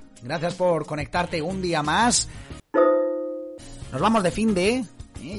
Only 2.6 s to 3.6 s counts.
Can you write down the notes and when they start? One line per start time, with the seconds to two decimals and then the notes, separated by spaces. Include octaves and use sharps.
2.74 D#4 F4 B4 C5 E5 D#6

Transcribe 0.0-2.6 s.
Gracias por conectarte un día más.